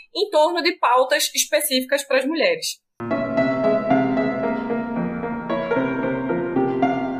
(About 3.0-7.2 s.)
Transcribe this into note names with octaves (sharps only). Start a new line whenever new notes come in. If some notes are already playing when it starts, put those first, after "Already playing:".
Already playing: A#2
C#4 E5
C3 E5
G#3 E5
C3 F5
G#3 E5
A#3
A#3
F2
A#3
E4 C#5
A#4
C3 C5
C3 C5
F3 A#4
C3 G4
C3 F5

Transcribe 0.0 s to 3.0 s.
em torno de pautas específicas para as mulheres.